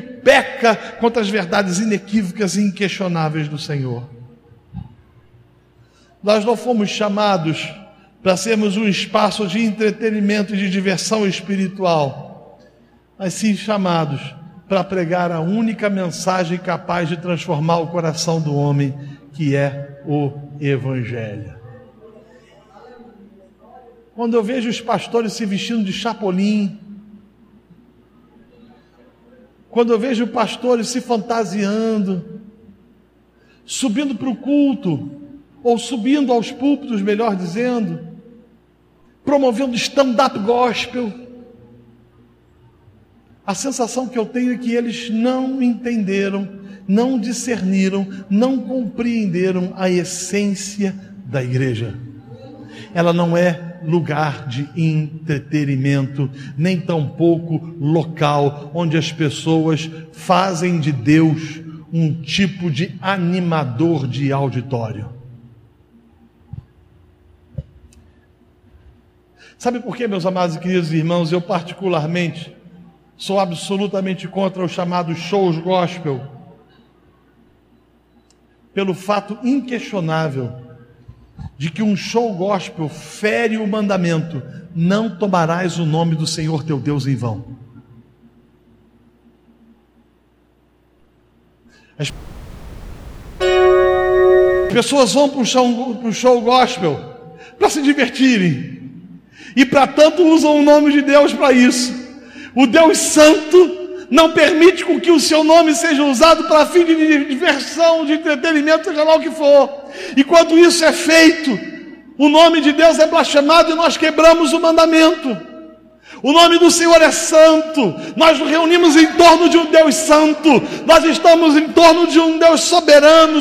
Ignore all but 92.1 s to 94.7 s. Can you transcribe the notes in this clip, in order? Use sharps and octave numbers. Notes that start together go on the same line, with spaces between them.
F#4 C#5 D#5 F#5 A#6